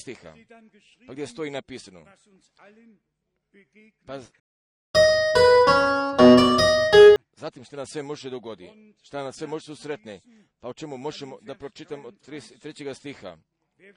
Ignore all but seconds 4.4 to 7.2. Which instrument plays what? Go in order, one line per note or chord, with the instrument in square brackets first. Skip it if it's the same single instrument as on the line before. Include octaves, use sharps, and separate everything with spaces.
[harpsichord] D#5
B4
C#4
B2
D5
D#5
G#4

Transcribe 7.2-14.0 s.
zatim što nam sve može dogodi, što nam sve može susretne, pa o čemu možemo da pročitamo od 33. stiha.